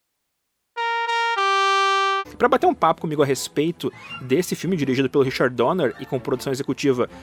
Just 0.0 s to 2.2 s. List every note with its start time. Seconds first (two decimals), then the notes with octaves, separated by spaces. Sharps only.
0.76 A#4
1.07 A#4
1.37 G4